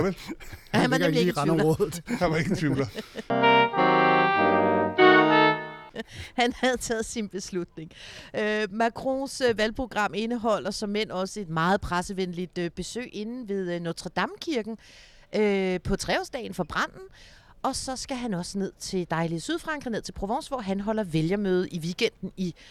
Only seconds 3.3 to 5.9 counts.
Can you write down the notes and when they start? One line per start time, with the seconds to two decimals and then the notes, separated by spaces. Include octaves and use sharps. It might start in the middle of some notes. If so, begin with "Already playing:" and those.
Already playing: C3 G3 A#3
3.42 A#4
3.74 D#3 F#3 C4 G4
4.36 G2 F#3 A#3 D#4
4.99 D#3 A3 D#4 F#4
5.30 A4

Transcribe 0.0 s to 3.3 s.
vel? Han var ligger nemlig ikke i i tvivl. randområdet. Han var ikke en tvivler.